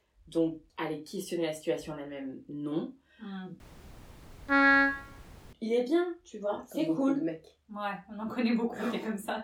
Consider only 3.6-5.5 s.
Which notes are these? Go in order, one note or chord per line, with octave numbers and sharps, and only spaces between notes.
C#4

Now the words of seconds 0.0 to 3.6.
Donc, aller questionner la situation en elle-même, non. hmm.